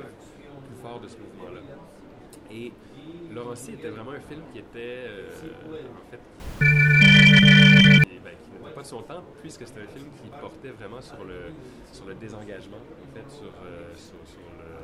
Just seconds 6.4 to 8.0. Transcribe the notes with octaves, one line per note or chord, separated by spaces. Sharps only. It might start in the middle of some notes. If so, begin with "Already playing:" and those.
D3
G3
D3
D3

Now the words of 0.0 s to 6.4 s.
plus fort de ce mouvement-là. Et Laurency était vraiment un film qui était, euh, en fait,